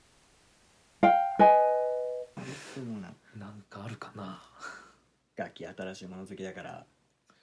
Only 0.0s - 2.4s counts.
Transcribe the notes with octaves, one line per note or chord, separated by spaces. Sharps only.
F5 G5
B4 D#5 G#5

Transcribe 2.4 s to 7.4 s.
なんなんかあるかな。楽器新しいもの好きだから